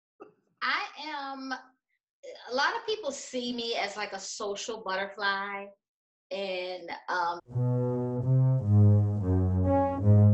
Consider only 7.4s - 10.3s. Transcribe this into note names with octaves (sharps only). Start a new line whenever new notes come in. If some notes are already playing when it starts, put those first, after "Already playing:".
B2
C3
G#2
F#2
C#4
G#2